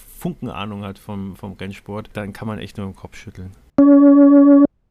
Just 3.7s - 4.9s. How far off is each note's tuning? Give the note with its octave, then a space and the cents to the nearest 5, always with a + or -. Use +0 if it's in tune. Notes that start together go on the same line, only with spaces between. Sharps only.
C#4 +35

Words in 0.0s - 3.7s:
Funkenahnung hat vom, vom Rennsport, dann kann man echt nur im Kopf schütteln.